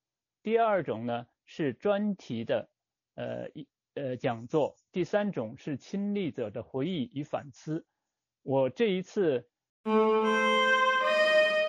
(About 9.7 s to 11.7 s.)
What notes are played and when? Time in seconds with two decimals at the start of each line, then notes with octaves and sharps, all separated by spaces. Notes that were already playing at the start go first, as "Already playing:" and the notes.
9.86 A3
10.24 C5
11.04 D#5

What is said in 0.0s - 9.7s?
第二种呢是专题的呃一呃讲座；第三种是亲历者的回忆与反思。我这一次